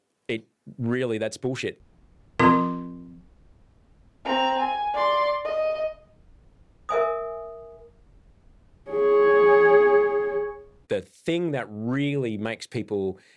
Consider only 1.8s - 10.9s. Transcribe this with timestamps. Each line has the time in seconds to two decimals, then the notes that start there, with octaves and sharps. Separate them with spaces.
2.40 F3 C4 F4 A#4 C6
4.25 C4 A#5
4.59 G#5
4.93 D5 C6
5.45 D#5
6.89 A#4 E5 G#5 D#6
8.90 G#4 C#5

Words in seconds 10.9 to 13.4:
The thing that really makes people